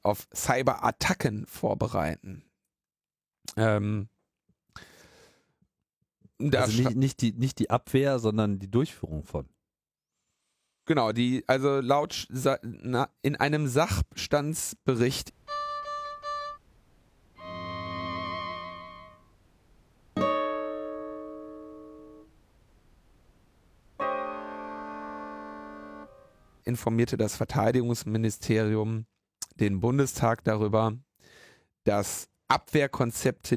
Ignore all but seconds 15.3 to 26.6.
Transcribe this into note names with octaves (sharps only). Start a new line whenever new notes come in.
D5
D5
D5
F2 G#2 C4 D#5 C6 C#6
D#4 A4 C#5
A3 D4 G4 C5 C#5 D#5 C#6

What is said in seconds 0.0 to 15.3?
auf Cyberattacken vorbereiten. Ähm, also nicht, nicht, die, nicht die Abwehr, sondern die Durchführung von. Genau, die, also laut in einem Sachstandsbericht